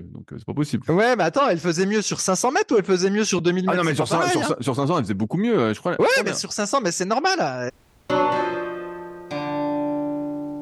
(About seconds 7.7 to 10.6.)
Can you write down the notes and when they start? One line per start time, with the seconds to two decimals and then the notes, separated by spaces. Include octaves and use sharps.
8.10 F#3 B3 D4
8.32 F3 A4 C5 D#5
9.31 D3 G3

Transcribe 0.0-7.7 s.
Donc, euh, c'est pas possible. Ouais, mais attends, elle faisait mieux sur 500 mètres ou elle faisait mieux sur 2000 Ah mètres? non, mais sur, pas 500, pareil, sur, hein. sur 500, elle faisait beaucoup mieux, euh, je crois. Ouais, mais bien. sur 500, mais c'est normal.